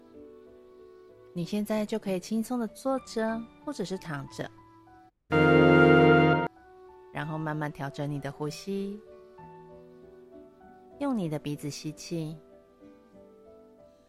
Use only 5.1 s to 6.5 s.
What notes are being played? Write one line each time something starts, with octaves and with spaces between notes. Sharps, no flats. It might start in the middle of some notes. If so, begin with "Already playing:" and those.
F2 D#3 A#4 F5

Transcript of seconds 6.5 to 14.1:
然后慢慢调整你的呼吸，用你的鼻子吸气，